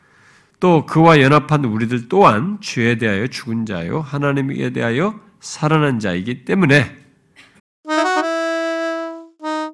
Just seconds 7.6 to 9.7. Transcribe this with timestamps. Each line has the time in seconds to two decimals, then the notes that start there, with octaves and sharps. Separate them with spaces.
7.87 D#4
7.97 E4
8.04 F#4
8.16 D#4
8.22 E4
9.42 D#4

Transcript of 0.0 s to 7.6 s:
또 그와 연합한 우리들 또한 죄에 대하여 죽은 자요 하나님께 대하여 살아난 자이기 때문에